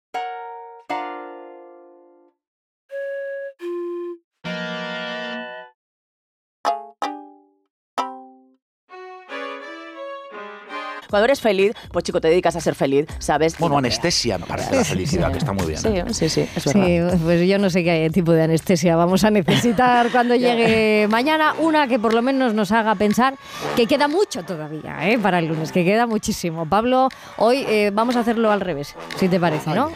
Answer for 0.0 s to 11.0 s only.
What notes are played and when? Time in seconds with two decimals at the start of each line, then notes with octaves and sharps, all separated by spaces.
0.14 A#4 C#5 F#5 A#5
0.89 D4 F4 A#4 C5 F5 F#5
2.91 C#5
3.60 F4
4.45 F3 F#3 A#3 F#4 B4 D#5 A5
6.65 A3 G#4 F5
7.02 D4 G4 G#4
7.98 C4 G4 B5
8.88 F#4
9.28 C#4 G#4 B4 C#5 D5
9.59 E4 D5
9.95 C#5
10.31 G3 G#3
10.69 D4 G#4 C#5 D#5 G5 C6